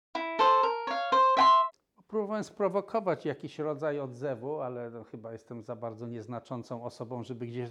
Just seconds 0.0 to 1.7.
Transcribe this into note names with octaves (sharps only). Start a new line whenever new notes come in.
E4
A4 C5
A#4
C#5 F5
C5
E5 G5 C6